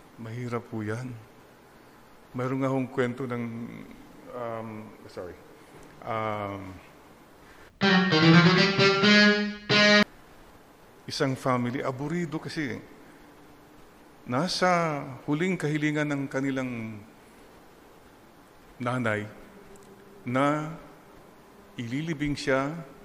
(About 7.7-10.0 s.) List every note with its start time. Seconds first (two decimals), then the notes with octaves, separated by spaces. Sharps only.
7.83 G3
7.89 F#3
8.12 D#3
8.23 E3
8.34 F3
8.45 F#3
8.57 G3
8.79 G3
9.03 G#3
9.71 G#3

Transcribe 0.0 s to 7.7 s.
mahirap po yan. Mayroon nga akong kwento ng, um, sorry, um,